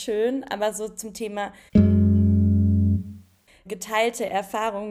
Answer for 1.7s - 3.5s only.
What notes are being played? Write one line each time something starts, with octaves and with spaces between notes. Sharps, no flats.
F#2 G#3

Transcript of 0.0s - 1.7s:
schön, aber so zum Thema